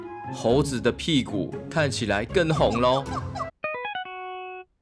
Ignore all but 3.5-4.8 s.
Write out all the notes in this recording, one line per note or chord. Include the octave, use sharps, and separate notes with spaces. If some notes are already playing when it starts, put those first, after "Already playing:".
D#5
B4
G#5
F#5
F#4